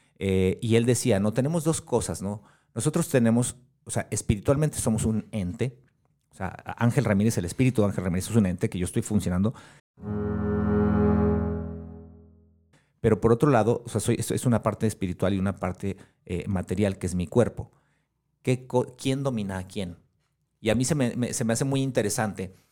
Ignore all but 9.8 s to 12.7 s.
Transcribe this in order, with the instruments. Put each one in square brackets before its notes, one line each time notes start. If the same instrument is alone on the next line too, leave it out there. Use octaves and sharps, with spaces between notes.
[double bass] E2 G#2